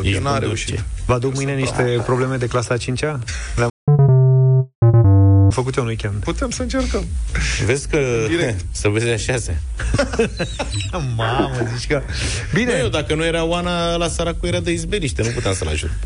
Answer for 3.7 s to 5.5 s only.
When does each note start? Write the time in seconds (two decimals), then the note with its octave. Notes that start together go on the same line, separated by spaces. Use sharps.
3.88 D3
3.99 C#3
4.08 C3
4.82 A#2
4.94 A#2
5.04 G2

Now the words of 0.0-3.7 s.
Ești Eu n-am bun reușit. dulce. Vă aduc mâine niște probleme de clasa 5-a? Le-am